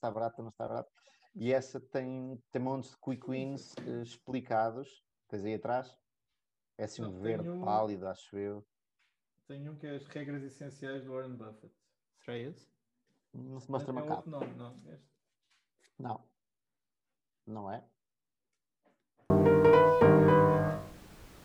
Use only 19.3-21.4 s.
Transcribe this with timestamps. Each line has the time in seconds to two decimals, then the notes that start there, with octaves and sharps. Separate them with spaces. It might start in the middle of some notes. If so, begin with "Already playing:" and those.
Already playing: G1 G2 D#3
19.46 A#4
19.64 A#4
19.73 B4
20.01 G#1 G2 D#3 A#4
20.28 B4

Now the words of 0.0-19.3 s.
está barato ou não está barato. E essa tem, tem montes de quick wins uh, explicados. Tens aí atrás? É assim um verde um... pálido, acho eu. Tem um que é as regras essenciais do Warren Buffett. Será esse? Não se mostra é uma capa. Não, não, este. Não. Não é?